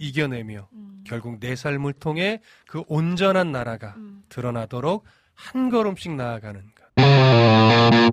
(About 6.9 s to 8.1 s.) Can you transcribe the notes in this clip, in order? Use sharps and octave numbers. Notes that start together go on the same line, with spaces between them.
C3
C#3
C3
A#2
A2
A#2
A#2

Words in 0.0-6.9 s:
이겨내며 음, 결국 내 삶을 통해 그 온전한 나라가 음, 드러나도록 한 걸음씩 나아가는 것.